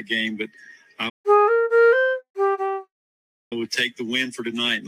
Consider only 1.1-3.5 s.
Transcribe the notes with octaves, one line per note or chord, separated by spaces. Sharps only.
G#4
A#4
A#4
C5
G4
G4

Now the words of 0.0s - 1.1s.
game. But I